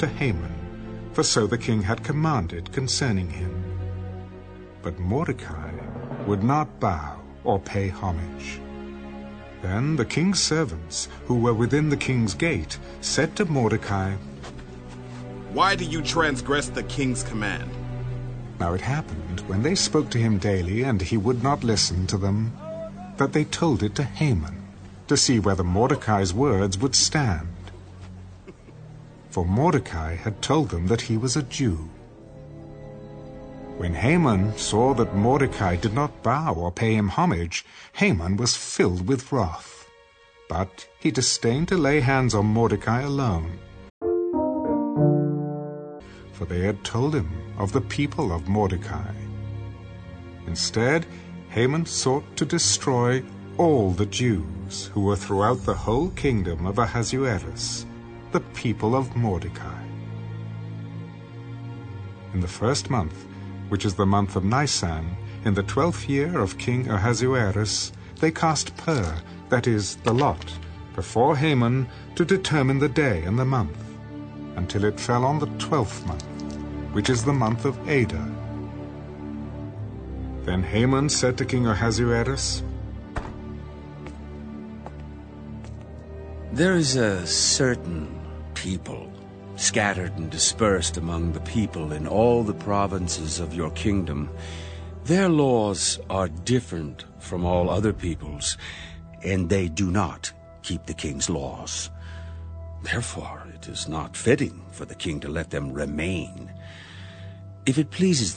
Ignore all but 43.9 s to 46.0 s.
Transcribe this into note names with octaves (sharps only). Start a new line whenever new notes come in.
F4 A4
C4 D#4
D#4
A#3 D4
D3 F3